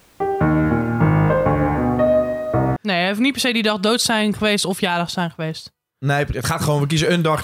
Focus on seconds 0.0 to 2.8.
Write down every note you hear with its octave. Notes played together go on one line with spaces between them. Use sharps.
G4
D#2
A#2
G#1
C5
D2
B2
D#5
C2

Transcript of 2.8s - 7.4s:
Nee, hij heeft niet per se die dag dood zijn geweest of jarig zijn geweest. Nee, het gaat gewoon, we kiezen een dag.